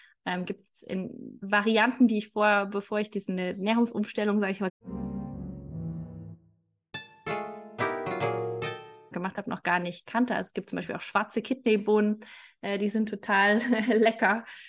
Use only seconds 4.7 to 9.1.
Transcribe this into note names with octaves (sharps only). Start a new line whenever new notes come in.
C#2 C#3 F#3 G3 A#3 C4
G1 C#2 F#3
D#2 G#2 E3
A5
G#3 A3 F4 A4
B3 D#4 E4 G4 A#4
F#3 F4
A#2 F#3 A#3 G#4
A4 D#5 G5 A5